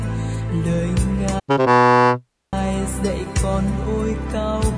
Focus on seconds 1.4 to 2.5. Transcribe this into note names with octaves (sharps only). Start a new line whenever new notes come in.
C#3
C3
B2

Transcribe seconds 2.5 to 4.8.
dạy con ôi cao